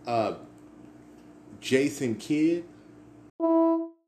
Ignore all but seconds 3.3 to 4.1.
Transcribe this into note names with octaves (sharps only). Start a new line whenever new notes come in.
E4